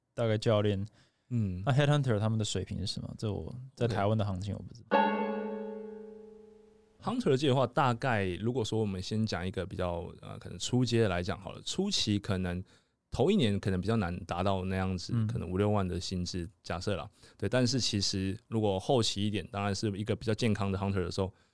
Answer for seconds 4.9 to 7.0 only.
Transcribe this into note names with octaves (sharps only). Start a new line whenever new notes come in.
G#3 A3 C#5 A5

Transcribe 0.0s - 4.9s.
大概教练，嗯那 headhunter 他们的水平是什么？这我在台湾的行情我不知道。